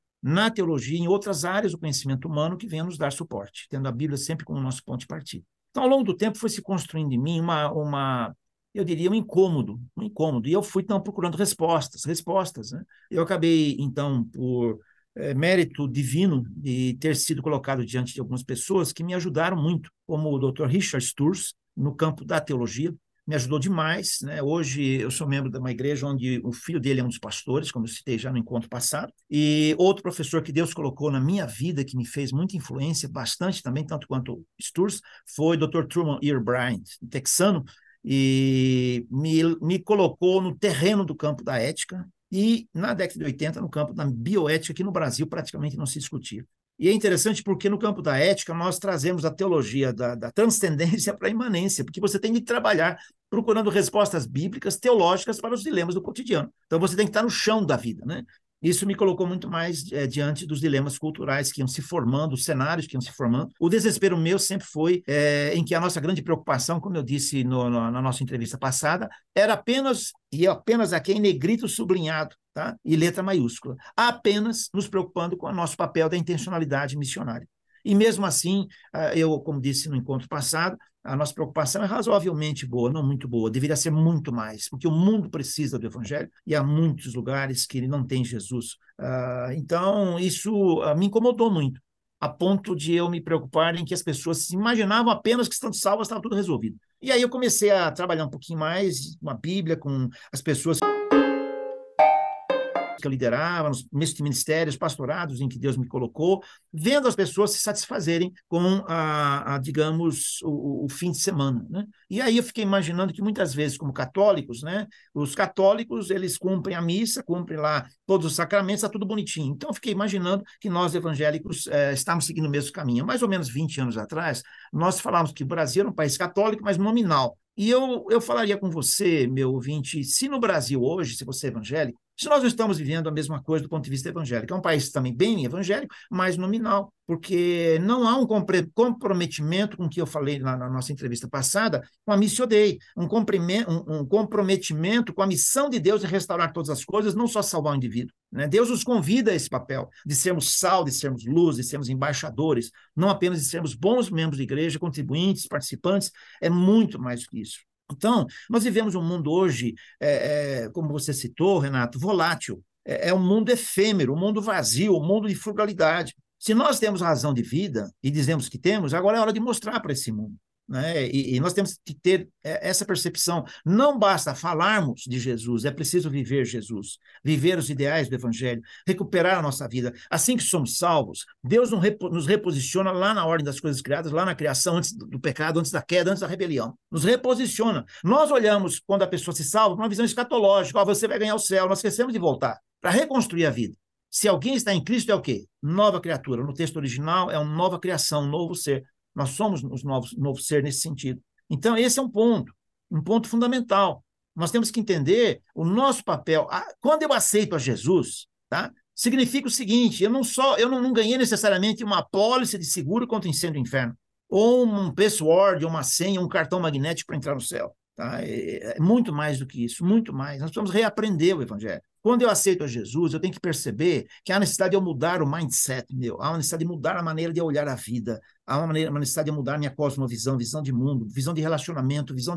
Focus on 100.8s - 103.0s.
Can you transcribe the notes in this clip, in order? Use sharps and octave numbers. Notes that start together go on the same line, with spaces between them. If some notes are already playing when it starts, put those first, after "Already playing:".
G#4
C#4 G#4 A4 C5
D#5 F#5 G5 A5
C5
F5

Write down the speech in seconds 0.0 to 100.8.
na teologia e em outras áreas do conhecimento humano que venham nos dar suporte, tendo a Bíblia sempre como nosso ponto de partida. Então, ao longo do tempo, foi se construindo em mim uma, uma eu diria, um incômodo, um incômodo. E eu fui, então, procurando respostas, respostas. Né? Eu acabei, então, por é, mérito divino de ter sido colocado diante de algumas pessoas que me ajudaram muito, como o Dr. Richard Sturz, no campo da teologia, me ajudou demais. Né? Hoje eu sou membro de uma igreja onde o filho dele é um dos pastores, como eu citei já no encontro passado. E outro professor que Deus colocou na minha vida, que me fez muita influência, bastante também, tanto quanto Sturz, foi o Dr. Truman Ear Bryant, texano, e me, me colocou no terreno do campo da ética, e na década de 80, no campo da bioética, que no Brasil praticamente não se discutia. E é interessante porque no campo da ética nós trazemos a teologia da, da transcendência para a imanência, porque você tem que trabalhar procurando respostas bíblicas, teológicas para os dilemas do cotidiano. Então você tem que estar no chão da vida, né? Isso me colocou muito mais é, diante dos dilemas culturais que iam se formando, os cenários que iam se formando. O desespero meu sempre foi é, em que a nossa grande preocupação, como eu disse no, no, na nossa entrevista passada, era apenas, e apenas aqui em negrito sublinhado, tá? e letra maiúscula, apenas nos preocupando com o nosso papel da intencionalidade missionária. E mesmo assim, ah, eu, como disse no encontro passado, a nossa preocupação é razoavelmente boa, não muito boa, deveria ser muito mais, porque o mundo precisa do Evangelho e há muitos lugares que ele não tem Jesus. Uh, então, isso uh, me incomodou muito, a ponto de eu me preocupar em que as pessoas se imaginavam apenas que estando salvas estava tudo resolvido. E aí eu comecei a trabalhar um pouquinho mais com a Bíblia, com as pessoas